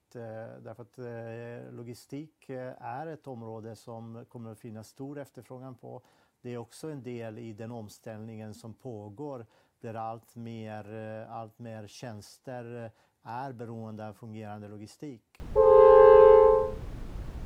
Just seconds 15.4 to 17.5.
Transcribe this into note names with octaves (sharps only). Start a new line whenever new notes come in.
G#4 A4 C5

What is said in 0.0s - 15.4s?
Därför att logistik är ett område som kommer att finnas stor efterfrågan på. Det är också en del i den omställningen som pågår där allt mer, allt mer tjänster är beroende av fungerande logistik.